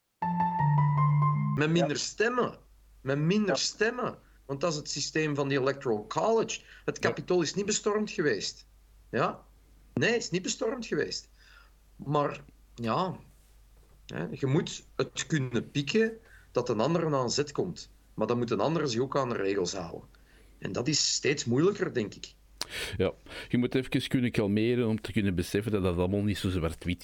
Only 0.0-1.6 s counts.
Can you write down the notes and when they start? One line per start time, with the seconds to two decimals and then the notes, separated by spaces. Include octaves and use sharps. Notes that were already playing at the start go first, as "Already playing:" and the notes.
0.22 F3 A5
0.40 A5
0.59 D3 A#5
0.78 B5
0.96 D3 C6
1.22 C6
1.35 G#3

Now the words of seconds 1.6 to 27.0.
Met minder stemmen. Met minder stemmen. Want dat is het systeem van de Electoral College. Het kapitool is niet bestormd geweest. Ja? Nee, het is niet bestormd geweest. Maar ja, je moet het kunnen pikken dat een ander aan zet komt. Maar dan moet een ander zich ook aan de regels houden. En dat is steeds moeilijker, denk ik. Ja, je moet even kunnen kalmeren om te kunnen beseffen dat dat allemaal niet zo zwart-wit